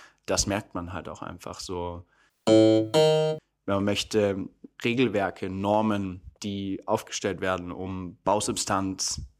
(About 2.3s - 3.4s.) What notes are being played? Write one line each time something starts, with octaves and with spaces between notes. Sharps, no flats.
A2
D#3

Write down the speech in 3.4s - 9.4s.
Wenn man möchte, Regelwerke, Normen, die aufgestellt werden, um Bausubstanz